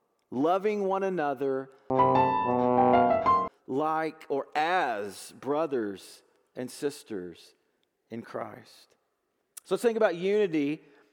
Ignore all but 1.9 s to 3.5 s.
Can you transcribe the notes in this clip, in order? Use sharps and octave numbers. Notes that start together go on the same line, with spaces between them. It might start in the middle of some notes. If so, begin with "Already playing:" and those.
Already playing: C3
B5
A5
B2
G5
F5
E5
C6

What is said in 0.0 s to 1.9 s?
Loving one another